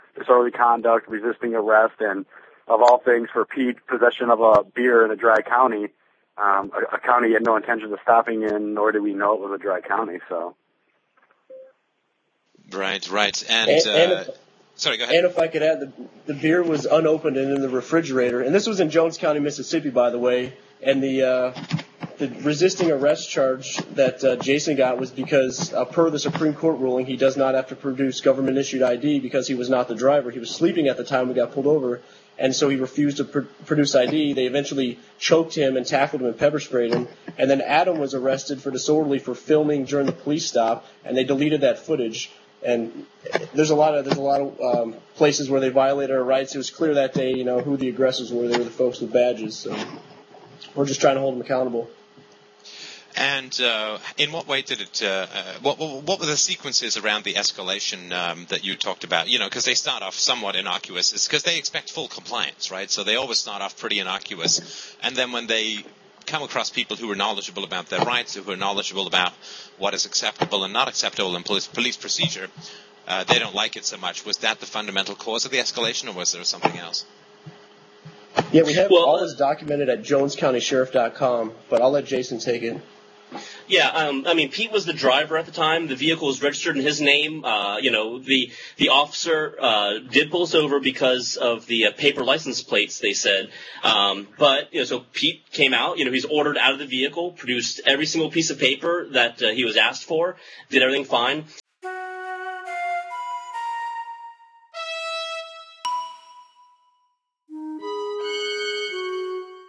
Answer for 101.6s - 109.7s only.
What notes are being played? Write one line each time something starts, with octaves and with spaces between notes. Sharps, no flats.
F#4
F5
B5
A#5
E5
B5
D#4
G#4 B5
F#6 G6 C#7
F#4